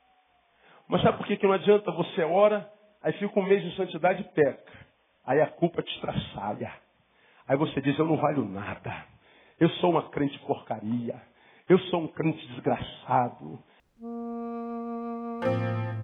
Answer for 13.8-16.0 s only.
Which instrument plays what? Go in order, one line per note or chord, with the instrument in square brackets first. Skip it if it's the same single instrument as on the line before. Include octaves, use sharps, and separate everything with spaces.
[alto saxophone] A#3
[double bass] A2 [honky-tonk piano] F3 C4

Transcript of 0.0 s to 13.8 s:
Mas sabe por que, que não adianta? Você ora, aí fica um mês de santidade e peca. Aí a culpa te estraçalha. Aí você diz, eu não valho nada. Eu sou uma crente porcaria. Eu sou um crente desgraçado.